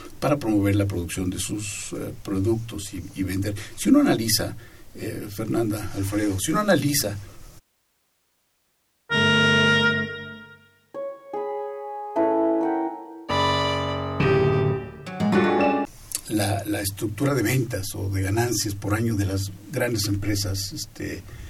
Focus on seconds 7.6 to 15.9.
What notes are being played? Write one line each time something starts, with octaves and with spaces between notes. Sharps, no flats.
G1 A3 A#4
C#5
G#4 B5
A3 C#4 E4 B4
A#4 F#5 G5
F#1 D5 B5
D1 C#3 G4
F#3
A#2 G#3
G2 G3 D4 F4 F#4 A4
G#3
C#4 D5 E7